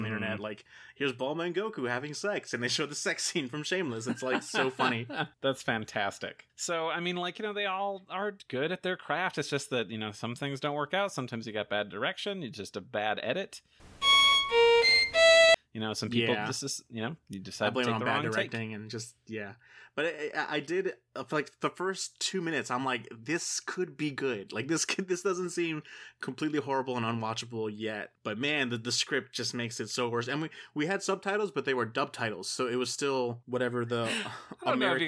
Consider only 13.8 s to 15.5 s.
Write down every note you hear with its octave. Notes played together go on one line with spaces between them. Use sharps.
C#6
A#4
C7
E5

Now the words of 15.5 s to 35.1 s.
You know, some people Yeah. just, just, you know, you I decide to take on the bad wrong take. directing and just yeah. But I, I, I did uh, for like the first two minutes. I'm like, this could be good. Like this could, this doesn't seem completely horrible and unwatchable yet. But man, the, the script just makes it so worse. And we we had subtitles, but they were dub titles, so it was still whatever the I don't know if you American.